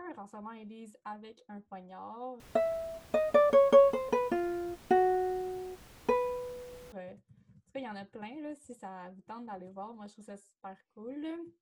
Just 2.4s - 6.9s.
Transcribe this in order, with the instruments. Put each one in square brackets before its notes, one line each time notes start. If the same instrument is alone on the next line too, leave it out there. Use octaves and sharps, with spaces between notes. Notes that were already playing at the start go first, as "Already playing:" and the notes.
[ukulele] E5
D#5
D5
C#5
C#5
C5
B4
F4
F#4
B4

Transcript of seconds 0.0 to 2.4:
En ce moment, ils lisent avec un poignard.